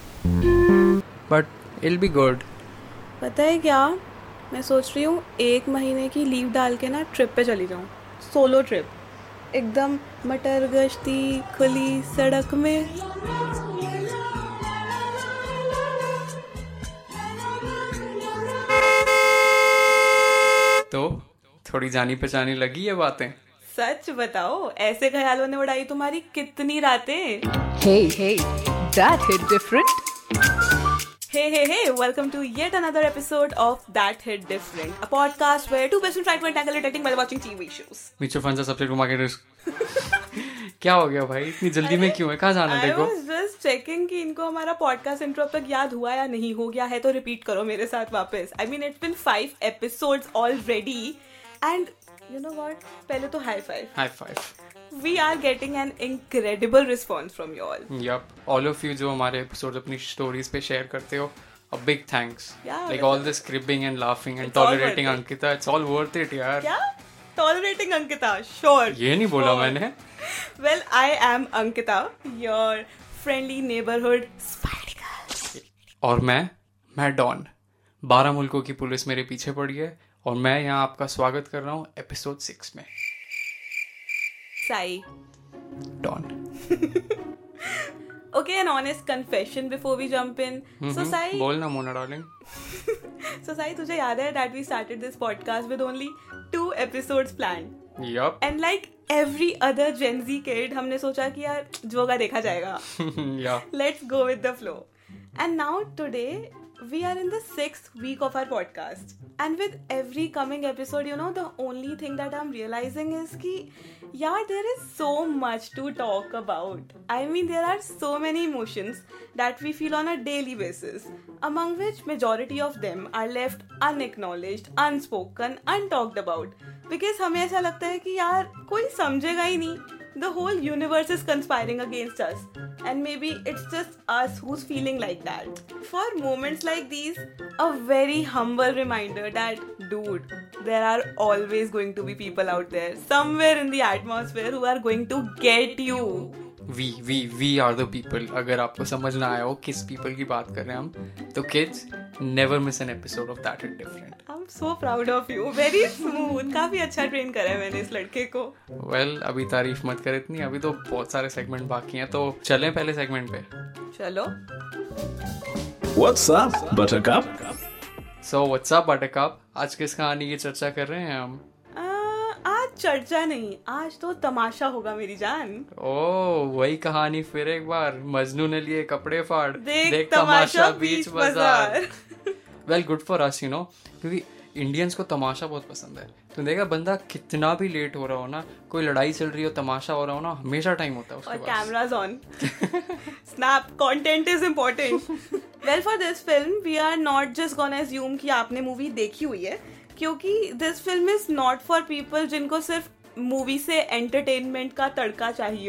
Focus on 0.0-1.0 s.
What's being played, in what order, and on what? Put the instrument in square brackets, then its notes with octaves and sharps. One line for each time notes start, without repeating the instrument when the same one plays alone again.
[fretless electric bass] F2
[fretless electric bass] F#1 [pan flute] F4
[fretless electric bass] G3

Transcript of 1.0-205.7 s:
बट इल बी गुड पता है क्या? मैं सोच रही हूँ एक महीने की लीव डाल के ना ट्रिप पे चली जाऊँ। सोलो ट्रिप एकदम मटर गश्ती खुली सड़क में। तो थोड़ी जानी पहचानी लगी ये बातें? सच बताओ ऐसे ख्यालों ने उड़ाई तुम्हारी कितनी रातें Hey, hey, that hit different. Hey, hey, hey, welcome to yet another episode of That Hit Different, a podcast where two best friends try to entangle a dating while watching TV shows. Mutual fund subject घुमा के risk क्या हो गया भाई इतनी जल्दी में क्यों है कहाँ जाना I देखो was just checking कि इनको हमारा पॉडकास्ट इंट्रो तक याद हुआ या नहीं हो गया है तो रिपीट करो मेरे साथ वापस I mean it's been five episodes already and you know what पहले तो high five high five we are getting an incredible response from you all yup all of you जो हमारे एपिसोड अपनी स्टोरीज पे शेयर करते हो a big thanks Yeah, like all the scribbling and laughing and It's all worth it. Ankita it's all worth it यार क्या tolerating Ankita sure ये नहीं बोला मैंने. Well, I am Ankita, your friendly neighborhood spider girl. और मैं मैं don बारह मुल्कों की पुलिस मेरे पीछे पड़ी है और मैं यहाँ आपका स्वागत कर रहा हूँ एपिसोड सिक्स में। Sai done okay an honest confession before we jump in so Sai बोल ना मोना डार्लिंग सो साई तुझे याद है that we started this podcast with only two episodes plan yup and like every other Gen Z kid हमने सोचा कि यार जो जोगा देखा जाएगा। Let's go with the flow and now today we are in the sixth week of our podcast. And with every coming episode, you know, the only thing that I'm realizing is ki, yeah, there is so much to talk about. I mean, there are so many emotions that we feel on a daily basis, among which majority of them are left unacknowledged, unspoken, untalked about. Because हमें ऐसा लगता है कि यार कोई समझेगा ही नहीं the whole universe is conspiring against us. And maybe it's just us who's feeling like that. For moments like these a very humble reminder that dude there are always going to be people out there somewhere in the atmosphere who are going to get you we we we are the people अगर आपको समझ ना आया हो किस people की बात कर रहे हैं हम तो kids never miss an episode of that it different I'm so proud of you. Very smooth. काफ़ी अच्छा ट्रेन करा है मैंने इस लड़के को. वेल well, अभी तारीफ़ मत कर इतनी अभी तो बहुत सारे सेगमेंट बाकी हैं तो चलें पहले सेगमेंट पे. चलो. What's up, Buttercup? So what's up buttercup आज किस कहानी की चर्चा कर रहे हैं हम? चर्चा नहीं आज तो तमाशा होगा मेरी जान। ओ वही कहानी फिर एक बार मजनू ने लिए कपड़े फाड़। देख देख तमाशा बीच बाज़ार। Well good for us you know क्योंकि इंडियंस को तमाशा बहुत पसंद है। तो देखा बंदा कितना भी लेट हो रहा हो ना कोई लड़ाई चल रही हो तमाशा हो रहा हो ना हमेशा टाइम होता है और उसके पास। cameras on. Snap content is important. well, for this film, we are not just gonna assume कि आपने मूवी देखी हुई है। क्योंकि this film is not for people जिनको सिर्फ़ मूवी से एंटरटेनमेंट का तड़का चाहिए